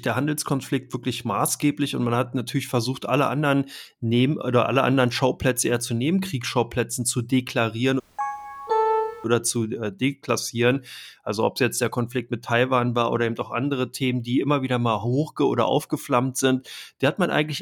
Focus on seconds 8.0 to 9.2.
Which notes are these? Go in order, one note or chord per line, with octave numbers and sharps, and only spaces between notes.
G#5 C#6
A4 A#4 A5